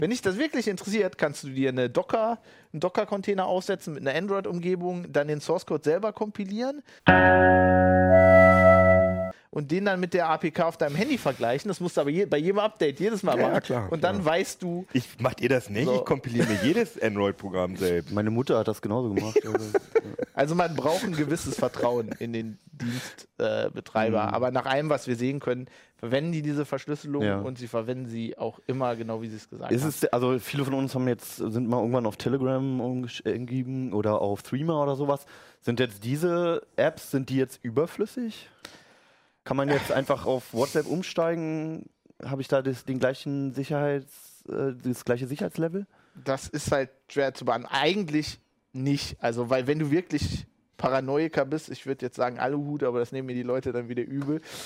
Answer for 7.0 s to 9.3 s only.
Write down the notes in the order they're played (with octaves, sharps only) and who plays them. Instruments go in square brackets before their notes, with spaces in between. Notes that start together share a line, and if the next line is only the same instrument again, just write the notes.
[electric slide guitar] F#2 F#3
[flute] E5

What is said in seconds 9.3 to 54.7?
und den dann mit der APK auf deinem Handy vergleichen. Das musst du aber je, bei jedem Update jedes Mal Ja, machen. klar, und dann klar. weißt du, Ich, macht ihr das nicht? So. Ich kompiliere mir jedes Android-Programm selbst. Meine Mutter hat das genauso gemacht. Also, Also man braucht ein gewisses Vertrauen in den Dienstbetreiber. Äh, Betreiber. Aber nach allem, was wir sehen können, verwenden die diese Verschlüsselung Ja. und sie verwenden sie auch immer genau, wie sie es gesagt ist haben. es, also viele von uns haben jetzt, sind mal irgendwann auf Telegram umgesch- eingegeben oder auf Threema oder sowas. Sind jetzt diese Apps, sind die jetzt überflüssig? Kann man jetzt einfach auf WhatsApp umsteigen? Habe ich da das, den gleichen Sicherheits, äh, das gleiche Sicherheitslevel? Das ist halt schwer zu beantworten. Eigentlich nicht. Also, weil wenn du wirklich Paranoiker bist, ich würde jetzt sagen Aluhut, aber das nehmen mir die Leute dann wieder übel.